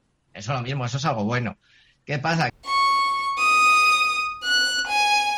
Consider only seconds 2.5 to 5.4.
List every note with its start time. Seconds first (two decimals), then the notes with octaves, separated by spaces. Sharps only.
2.66 C#6
3.38 D#6
4.44 F#6
4.88 G#5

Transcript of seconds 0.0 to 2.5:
Eso es lo mismo, eso es algo bueno. ¿Qué pasa?